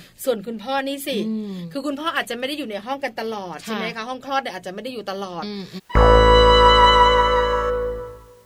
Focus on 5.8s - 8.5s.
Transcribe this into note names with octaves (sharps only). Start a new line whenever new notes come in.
A1 A4 B4 C#5 D5 B5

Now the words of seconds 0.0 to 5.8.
ส่วนคุณพ่อนี่สิคือคุณพ่ออาจจะไม่ได้อยู่ในห้องกันตลอดใช่ไหมคะห้องคลอดเนี่ยอาจจะไม่ได้อยู่ตลอด